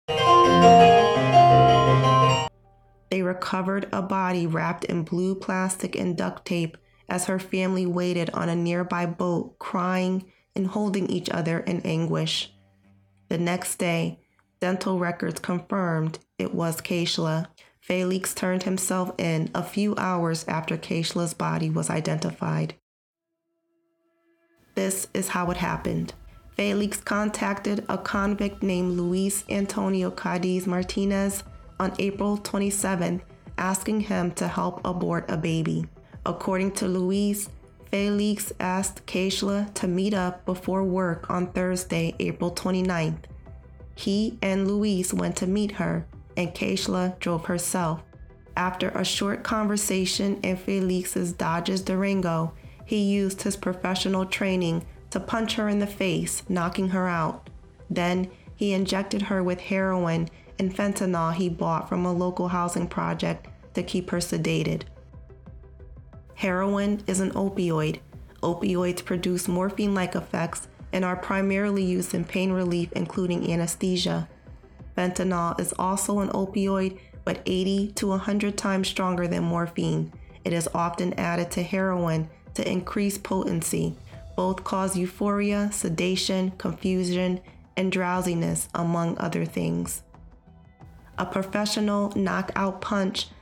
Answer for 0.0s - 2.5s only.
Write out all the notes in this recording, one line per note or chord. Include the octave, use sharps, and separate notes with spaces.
D#3
C5 C6
F4
F2 C5 C6
A#3 A#4 A#5
D#3 G#4 G#5
G#3
C3
F4
C2
G#3
C3
C4
D#3
A#5